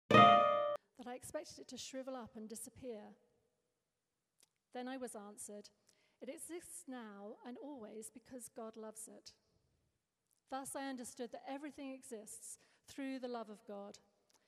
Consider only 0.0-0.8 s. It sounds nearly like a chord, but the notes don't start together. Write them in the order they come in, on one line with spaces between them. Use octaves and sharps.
D5 D#5 F5